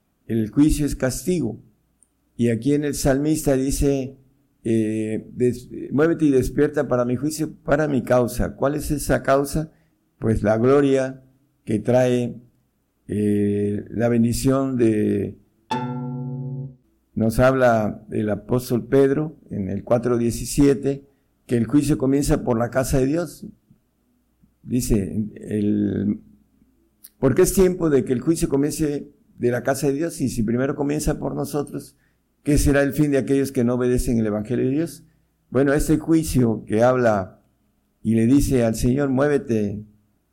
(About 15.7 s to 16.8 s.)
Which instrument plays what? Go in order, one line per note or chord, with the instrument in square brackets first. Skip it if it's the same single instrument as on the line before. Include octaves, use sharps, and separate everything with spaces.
[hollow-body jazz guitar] C#2 B2 A5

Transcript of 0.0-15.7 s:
El juicio es castigo. Y aquí en el salmista dice, eh, muévete y despierta para mi juicio, para mi causa. ¿Cuál es esa causa? Pues la gloria que trae eh, la bendición de,